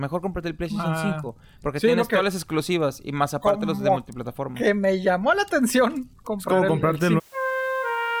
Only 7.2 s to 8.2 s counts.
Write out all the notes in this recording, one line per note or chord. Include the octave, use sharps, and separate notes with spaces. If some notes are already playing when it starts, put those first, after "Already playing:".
C5
A#4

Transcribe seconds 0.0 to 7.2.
Mejor cómprate el PlayStation Ah. 5. Porque Sí, tienes todas las exclusivas y más aparte los de Como multiplataforma. Que me llamó la atención Es comprar como el- comprarte el el, 5.